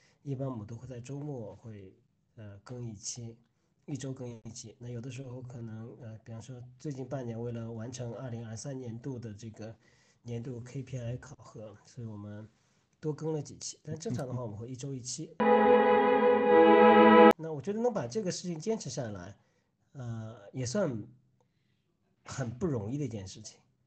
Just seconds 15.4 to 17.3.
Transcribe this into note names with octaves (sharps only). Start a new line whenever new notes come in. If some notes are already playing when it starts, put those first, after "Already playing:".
Already playing: A3 C4 G#4 B4
A3 E4 G#4 B4